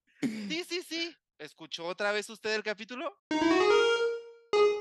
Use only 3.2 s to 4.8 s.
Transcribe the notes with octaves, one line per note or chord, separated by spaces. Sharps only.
D#4
E4
F#4
G#4
A#4
G#4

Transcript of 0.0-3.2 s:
Sí, sí, sí. ¿Escuchó otra vez usted el capítulo?